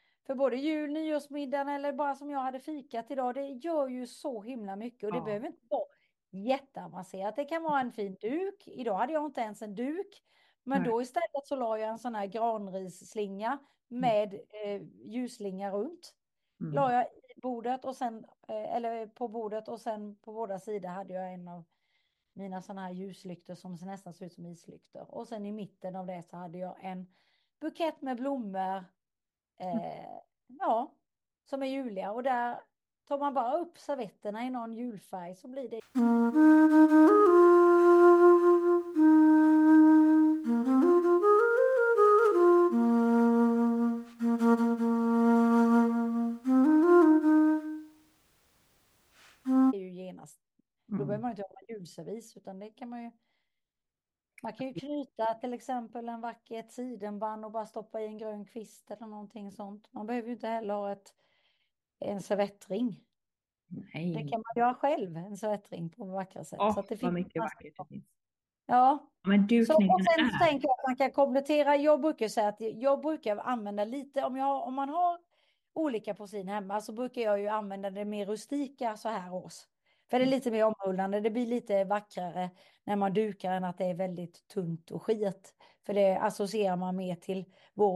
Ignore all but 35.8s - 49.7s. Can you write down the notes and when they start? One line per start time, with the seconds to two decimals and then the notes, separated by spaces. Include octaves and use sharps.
35.95 C4
35.99 A#3
36.33 D#4
36.70 D#4
36.89 D#4
37.08 G#4
37.26 F4
38.95 D#4
40.45 A#3
40.65 C4
40.82 F4
41.02 F4
41.21 G#4
41.39 A#4
41.58 C5
41.77 A#4
41.96 G#4
42.19 A#4
42.26 G#4
42.33 F4
42.71 A#3
44.20 A#3
44.39 A#3
44.58 A#3
44.77 A#3
46.45 C4
46.65 D#4
46.83 F4
47.02 D#4
47.21 D#4
49.46 C4